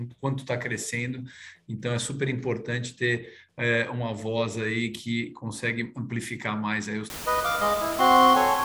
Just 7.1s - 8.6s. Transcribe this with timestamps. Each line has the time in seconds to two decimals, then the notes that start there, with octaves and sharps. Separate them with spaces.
7.27 B4 D#5
7.44 F5 D6
7.61 G#3 D#5
7.81 E4
7.99 C4 F#4 C6
8.36 A4 C#5 G#5